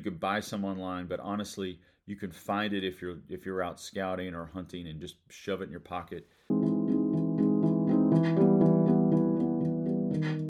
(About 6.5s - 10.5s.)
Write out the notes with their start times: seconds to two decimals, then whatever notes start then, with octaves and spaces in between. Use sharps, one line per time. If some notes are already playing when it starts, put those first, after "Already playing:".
Already playing: E3 G#3 C4 D#4
6.63 E3
6.88 G#3 C4 D#4
7.13 E3
7.38 G#3 C4 D#4
7.63 E3
7.87 G#3 C4 D#4
8.12 E3
8.36 G3 B3
8.61 E3
8.86 G3 B3
9.12 E3
9.36 G3 B3
9.61 E3
9.86 G3 B3
10.11 D#3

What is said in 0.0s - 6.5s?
could buy some online but honestly you can find it if you're if you're out scouting or hunting and just shove it in your pocket